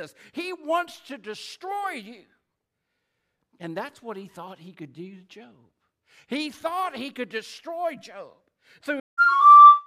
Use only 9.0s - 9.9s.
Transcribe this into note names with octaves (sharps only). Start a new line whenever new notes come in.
F6
C#6
D6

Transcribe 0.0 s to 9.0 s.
us. He wants to destroy you. And that's what he thought he could do to Job. He thought he could destroy Job through